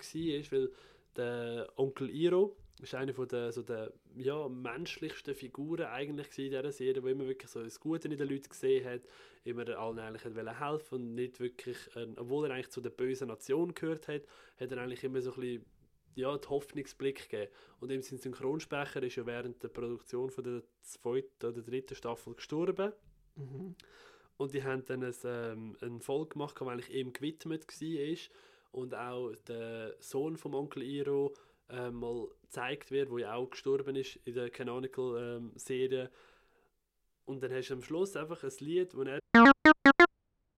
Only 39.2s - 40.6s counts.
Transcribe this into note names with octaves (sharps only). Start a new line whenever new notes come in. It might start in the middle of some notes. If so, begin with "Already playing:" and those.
A#3
C#4
D#4
C#4
F4